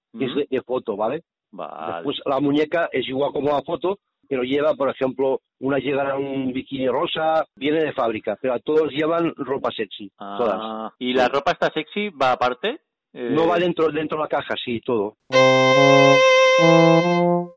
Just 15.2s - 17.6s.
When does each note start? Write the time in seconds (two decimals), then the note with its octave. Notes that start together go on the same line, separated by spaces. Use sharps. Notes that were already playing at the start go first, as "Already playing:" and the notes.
15.32 C3 C5
15.75 C#3
16.60 E3
17.02 F3